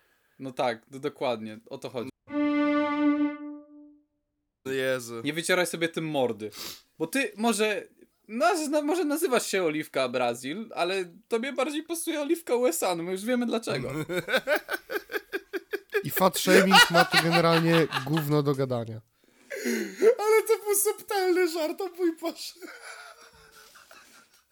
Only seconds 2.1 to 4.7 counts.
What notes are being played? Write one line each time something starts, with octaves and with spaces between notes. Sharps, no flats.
D4